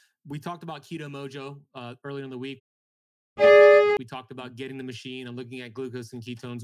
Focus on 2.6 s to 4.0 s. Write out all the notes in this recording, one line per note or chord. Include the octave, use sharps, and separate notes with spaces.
G#4 D5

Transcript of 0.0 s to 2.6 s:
we talked about Keto Mojo uh, earlier in the week.